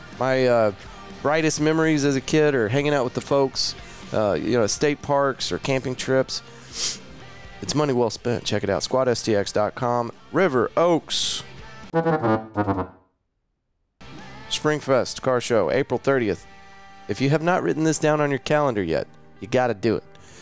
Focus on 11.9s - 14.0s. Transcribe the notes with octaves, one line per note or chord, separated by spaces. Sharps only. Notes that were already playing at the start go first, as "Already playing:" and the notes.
E3
E3
D#3
A#2
A2
G#2
G2
F#2